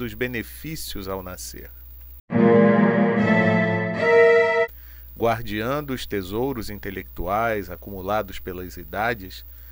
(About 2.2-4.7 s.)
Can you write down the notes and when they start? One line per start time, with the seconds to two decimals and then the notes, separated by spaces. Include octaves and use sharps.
2.32 A#2 E3 F#3 G#3
3.20 A2 F3 A4 E5
3.97 A#4 E5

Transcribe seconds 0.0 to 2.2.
os benefícios ao nascer.